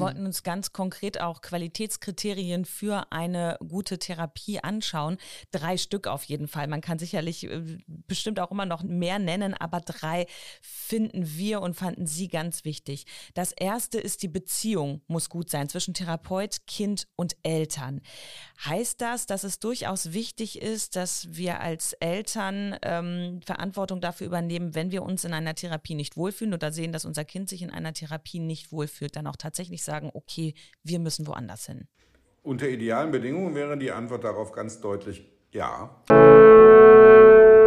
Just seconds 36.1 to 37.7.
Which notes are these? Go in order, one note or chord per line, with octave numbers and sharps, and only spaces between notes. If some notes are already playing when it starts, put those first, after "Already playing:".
Already playing: C#3 E3 A3
B2 F#3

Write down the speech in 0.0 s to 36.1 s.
wollten uns ganz konkret auch Qualitätskriterien für eine gute Therapie anschauen. Drei Stück auf jeden Fall. Man kann sicherlich äh, bestimmt auch immer noch mehr nennen, aber drei finden wir und fanden Sie ganz wichtig. Das erste ist die Beziehung muss gut sein zwischen Therapeut, Kind und Eltern. Heißt das, dass es durchaus wichtig ist, dass wir als Eltern ähm, Verantwortung dafür übernehmen, wenn wir uns in einer Therapie nicht wohlfühlen oder sehen, dass unser Kind sich in einer Therapie nicht wohlfühlt, dann auch tatsächlich sagen, okay, wir müssen woanders hin? Unter idealen Bedingungen wäre die Antwort darauf ganz deutlich ja.